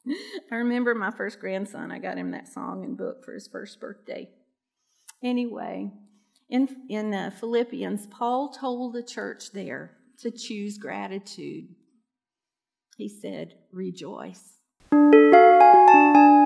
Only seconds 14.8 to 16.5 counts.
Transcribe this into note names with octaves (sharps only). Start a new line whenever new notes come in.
D4
A4
F#4 F5
F#4
G#5
F#4
A5
D4
D4 G#5